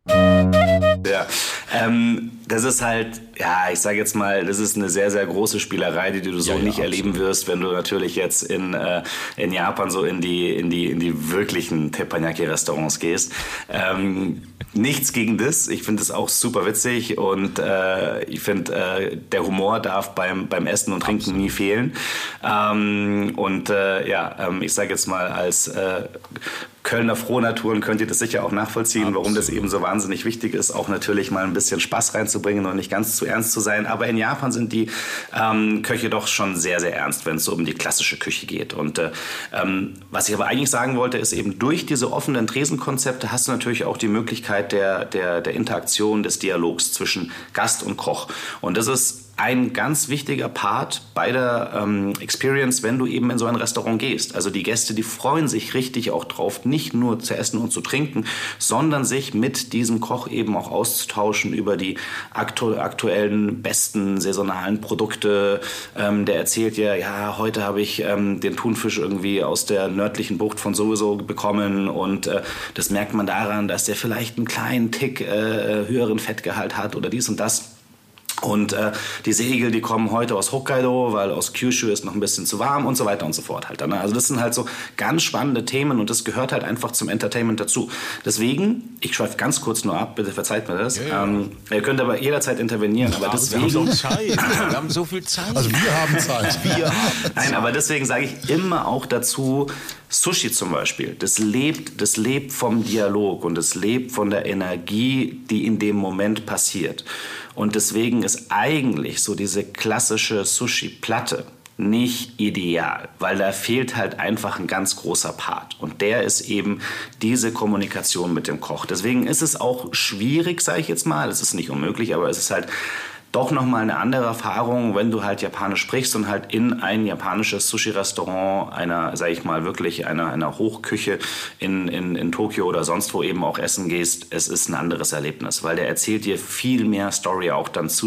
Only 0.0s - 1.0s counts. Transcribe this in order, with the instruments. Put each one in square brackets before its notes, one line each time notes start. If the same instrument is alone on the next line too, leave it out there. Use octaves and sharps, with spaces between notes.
[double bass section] F#2 [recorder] D#5
[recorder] D#5
F5
E5
D#5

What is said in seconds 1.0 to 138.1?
Ja. Ähm, das ist halt, ja, ich sage jetzt mal, das ist eine sehr, sehr große Spielerei, die du so ja, ja, nicht absolut. erleben wirst, wenn du natürlich jetzt in, äh, in Japan so in die, in die, in die wirklichen Teppanyaki-Restaurants gehst. Ähm, nichts gegen das. Ich finde es auch super witzig und äh, ich finde, äh, der Humor darf beim, beim Essen und Trinken absolut. nie fehlen. Ähm, und äh, ja, ähm, ich sage jetzt mal, als äh, Kölner Frohnaturen könnt ihr das sicher auch nachvollziehen, Absolut. warum das eben so wahnsinnig wichtig ist, auch natürlich mal ein bisschen Spaß reinzubringen und nicht ganz zu ernst zu sein. Aber in Japan sind die ähm, Köche doch schon sehr, sehr ernst, wenn es so um die klassische Küche geht. Und äh, ähm, was ich aber eigentlich sagen wollte, ist eben durch diese offenen Tresenkonzepte hast du natürlich auch die Möglichkeit der, der, der Interaktion, des Dialogs zwischen Gast und Koch. Und das ist ein ganz wichtiger Part bei der ähm, Experience, wenn du eben in so ein Restaurant gehst. Also die Gäste, die freuen sich richtig auch drauf, nicht nur zu essen und zu trinken, sondern sich mit diesem Koch eben auch auszutauschen über die aktu aktuellen besten saisonalen Produkte. Ähm, der erzählt ja, ja, heute habe ich ähm, den Thunfisch irgendwie aus der nördlichen Bucht von sowieso bekommen und äh, das merkt man daran, dass der vielleicht einen kleinen Tick äh, höheren Fettgehalt hat oder dies und das. Und äh, die Segel, die kommen heute aus Hokkaido, weil aus Kyushu ist noch ein bisschen zu warm und so weiter und so fort halt. Ne? Also das sind halt so ganz spannende Themen und das gehört halt einfach zum Entertainment dazu. Deswegen, ich schweife ganz kurz nur ab, bitte verzeiht mir das. Ja, ja. Ähm, ihr könnt aber jederzeit intervenieren, aber deswegen... Wir haben, so Zeit. wir haben so viel Zeit. Also wir haben Zeit. Wir haben Nein, aber deswegen sage ich immer auch dazu, Sushi zum Beispiel, das lebt, das lebt vom Dialog und es lebt von der Energie, die in dem Moment passiert. Und deswegen ist eigentlich so diese klassische Sushi-Platte nicht ideal, weil da fehlt halt einfach ein ganz großer Part. Und der ist eben diese Kommunikation mit dem Koch. Deswegen ist es auch schwierig, sage ich jetzt mal. Es ist nicht unmöglich, aber es ist halt doch nochmal eine andere Erfahrung, wenn du halt Japanisch sprichst und halt in ein japanisches Sushi-Restaurant einer, sag ich mal, wirklich einer, einer Hochküche in, in, in Tokio oder sonst wo eben auch essen gehst. Es ist ein anderes Erlebnis, weil der erzählt dir viel mehr Story auch dann zu